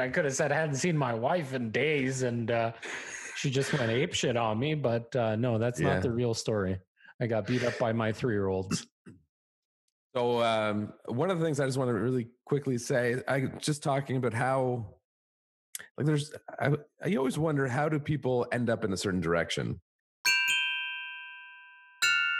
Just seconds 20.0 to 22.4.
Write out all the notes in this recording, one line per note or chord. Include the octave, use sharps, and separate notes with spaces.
B5 G6 D7 E7 F7
D#7 E7 G7
F6 F#6 A6 C#7 E7 F7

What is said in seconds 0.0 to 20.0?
I could have said I hadn't seen my wife in days, and uh, she just went ape shit on me. But uh, no, that's Yeah. not the real story. I got beat up by my three year olds. So um, one of the things I just want to really quickly say, I just talking about how, like, there's, I, I always wonder how do people end up in a certain direction.